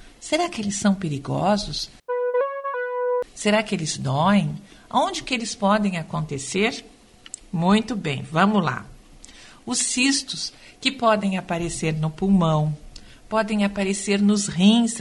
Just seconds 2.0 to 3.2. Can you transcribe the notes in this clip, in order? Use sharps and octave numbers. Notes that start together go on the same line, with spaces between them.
B4
B4
C#5
C#5
B4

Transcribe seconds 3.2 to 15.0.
Será que eles doem? Onde que eles podem acontecer? Muito bem, vamos lá. Os cistos que podem aparecer no pulmão, podem aparecer nos rins.